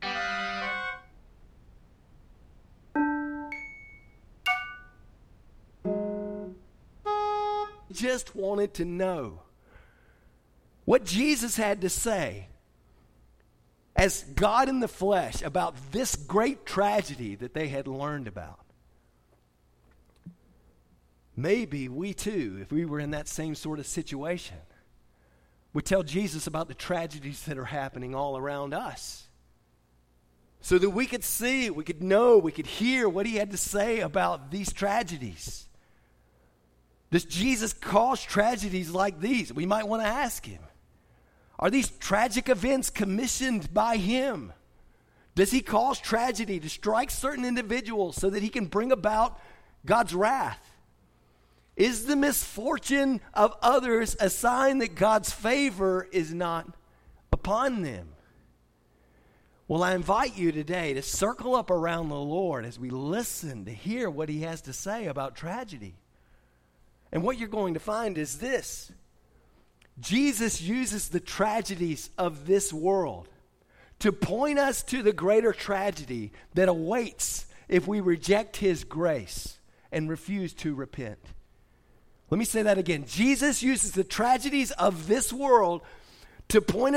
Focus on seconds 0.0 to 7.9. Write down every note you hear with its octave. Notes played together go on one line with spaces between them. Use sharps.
G3 B3 G5 D6
F5 D#6 F#6
C5 F#5 C#6
D4
C#7
F#5 D6 F#6 C#7 F7
F#3 G#3
G#4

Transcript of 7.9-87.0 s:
just wanted to know what Jesus had to say as God in the flesh about this great tragedy that they had learned about. Maybe we too, if we were in that same sort of situation, would tell Jesus about the tragedies that are happening all around us. So that we could see, we could know, we could hear what he had to say about these tragedies. Does Jesus cause tragedies like these? We might want to ask him. Are these tragic events commissioned by him? Does he cause tragedy to strike certain individuals so that he can bring about God's wrath? Is the misfortune of others a sign that God's favor is not upon them? Well, I invite you today to circle up around the Lord as we listen to hear what He has to say about tragedy. And what you're going to find is this Jesus uses the tragedies of this world to point us to the greater tragedy that awaits if we reject His grace and refuse to repent. Let me say that again. Jesus uses the tragedies of this world to point